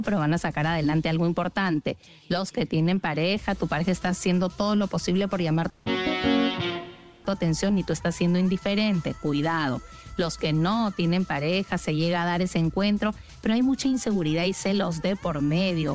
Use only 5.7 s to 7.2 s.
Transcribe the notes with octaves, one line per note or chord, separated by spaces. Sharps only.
F#3 A#3 C#4
C4 D#4
A#3 C#4
F3